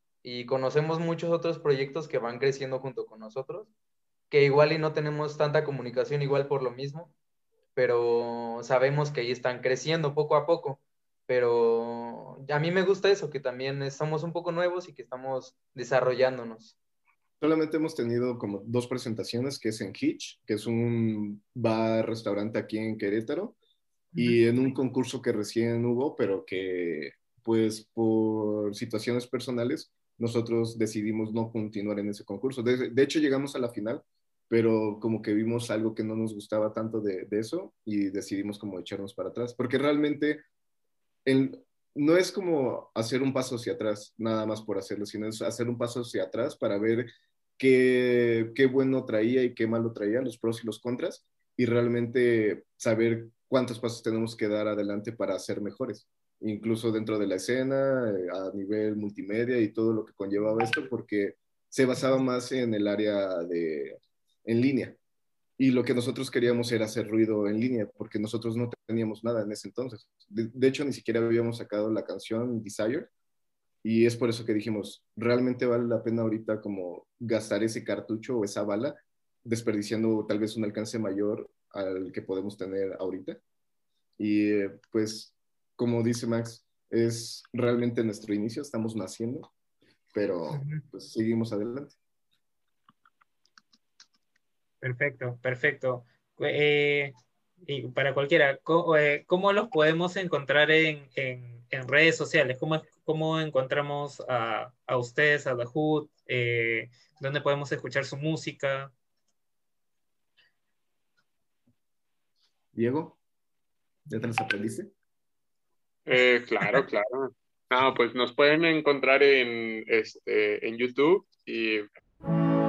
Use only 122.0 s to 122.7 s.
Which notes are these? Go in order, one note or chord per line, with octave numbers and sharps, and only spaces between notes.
E3 A3 C#4